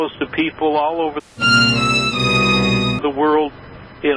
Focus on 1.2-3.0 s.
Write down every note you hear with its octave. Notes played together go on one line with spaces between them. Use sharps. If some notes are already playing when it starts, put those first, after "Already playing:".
C2 A#2 F6
E6
C2 B2 D#6